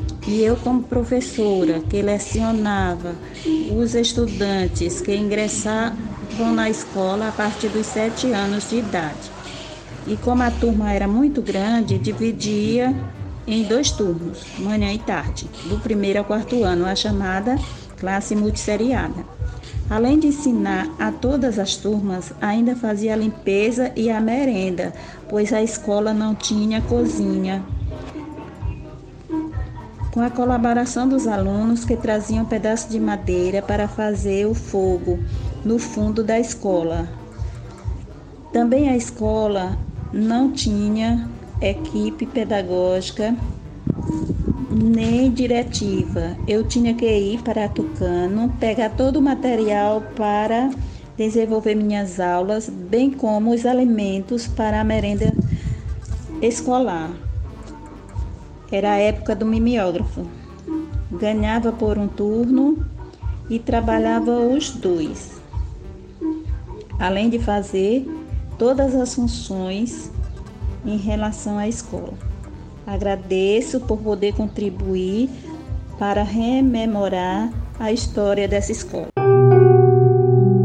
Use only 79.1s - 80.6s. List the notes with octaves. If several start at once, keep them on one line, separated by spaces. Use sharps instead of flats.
B2 G4 G5
B2
A#3 F#4 F#5
B2
B2
B2
B2
G3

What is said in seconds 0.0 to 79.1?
e eu, como professora que lecionava os estudantes que ingressavam na escola a partir dos sete anos de idade. E como a turma era muito grande, dividia em dois turnos, manhã e tarde, do primeiro ao quarto ano, a chamada classe multisseriada. Além de ensinar a todas as turmas, ainda fazia a limpeza e a merenda, pois a escola não tinha cozinha com a colaboração dos alunos que traziam um pedaço de madeira para fazer o fogo no fundo da escola. Também a escola não tinha equipe pedagógica nem diretiva. Eu tinha que ir para Tucano, pegar todo o material para desenvolver minhas aulas, bem como os alimentos para a merenda escolar. Era a época do mimeógrafo. Ganhava por um turno e trabalhava os dois. Além de fazer todas as funções em relação à escola. Agradeço por poder contribuir para rememorar a história dessa escola.